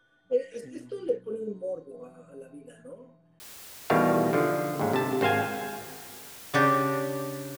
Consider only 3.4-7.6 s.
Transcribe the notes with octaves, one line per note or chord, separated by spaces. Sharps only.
E2 B2 D#3 G3 A3 F5
D3 F3
D#2 G#2
C3 A5
G#1 C4 C5 F5 G#5
C#3 D4 G4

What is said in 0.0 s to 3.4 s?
Eh, esto le pone un morbo a la vida, ¿no?